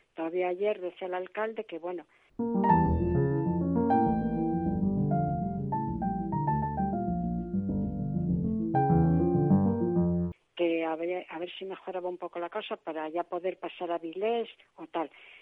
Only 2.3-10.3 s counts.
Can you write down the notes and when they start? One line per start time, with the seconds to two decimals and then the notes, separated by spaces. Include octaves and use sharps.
2.39 A#3
2.54 G3
2.64 A#5
2.69 E2 A5
2.85 E1
3.00 F3
3.15 C#3
3.30 E3
3.45 F2
3.61 C#4
3.75 A#3
3.90 A2 G5
4.06 A1
4.21 A#3
4.35 E3
4.52 F2
4.66 G1
4.82 G3
4.97 D3
5.11 F2 F5
5.27 F1
5.41 G3
5.57 C#3
5.72 A2 A5
5.88 A#1
6.02 G3 G5
6.18 E3
6.32 D3 A#5
6.47 D2 A5
6.62 D2 A5
6.77 G3 G5
6.92 A#2 F5
7.07 A#1
7.23 A#1
7.38 F3
7.53 G2
7.69 G1
7.84 G1
7.99 D3
8.14 F2
8.29 F1
8.44 A3
8.59 E3
8.74 C#3 G5
8.89 E2
9.04 C#4
9.19 F3
9.35 D3
9.50 G2
9.65 A#3
9.80 F3
9.96 F2